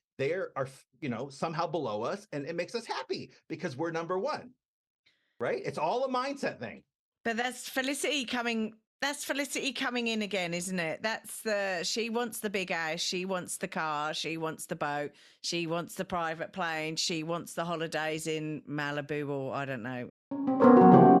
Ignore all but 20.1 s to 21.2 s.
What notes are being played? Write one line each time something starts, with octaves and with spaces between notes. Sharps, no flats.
C#4
C4
B3 C#4 A#4 C5 C#5
F#3 F#4
C#3 F3 A#3 E4 F#4 G4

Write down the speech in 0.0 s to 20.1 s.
They are, you know somehow below us and it makes us happy because we're number one right? It's all a mindset thing. But that's Felicity coming that's Felicity coming in again, isn't it? That's the she wants the big house, she wants the car, she wants the boat, she wants the private plane, she wants the holidays in Malibu or I don't know.